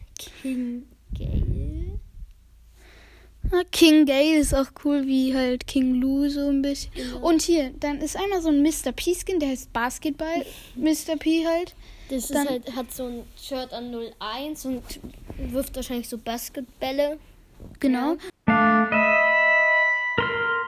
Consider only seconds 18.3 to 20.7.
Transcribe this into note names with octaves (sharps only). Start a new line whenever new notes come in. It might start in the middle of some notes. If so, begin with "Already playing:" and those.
A3 D4 F5
D#5 E5 B5
A#4 C6 F6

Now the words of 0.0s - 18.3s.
King Gale? ah, King Gale ist auch cool, wie halt King Lou so ein bisschen. Genau. Und hier, dann ist einmal so ein Mr. P Skin, der heißt Basketball Mr. P halt. Das Dann- ist halt, hat so ein Shirt an 01 und wirft wahrscheinlich so Basketbälle. Genau.